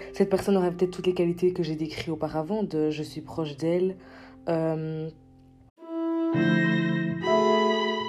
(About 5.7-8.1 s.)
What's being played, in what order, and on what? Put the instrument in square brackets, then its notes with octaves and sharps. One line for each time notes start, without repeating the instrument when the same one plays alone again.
[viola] E4
[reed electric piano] D3 F3 A3 [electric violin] C5 A#6
[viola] A3 G#4 [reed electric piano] F#4 E5 [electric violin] B5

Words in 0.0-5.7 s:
Cette personne aurait peut-être toutes les qualités que j'ai décrites auparavant, de je suis proche d'elle, euh,